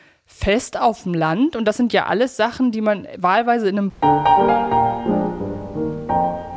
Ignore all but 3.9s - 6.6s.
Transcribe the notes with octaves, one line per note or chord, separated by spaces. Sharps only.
D3 G5 A#5
G5 A#5
G3 A#3
F5 G#5
A#2 G5 A#5
F3 G#3 D4
G2
D#3 A#3
F2 G5 A#5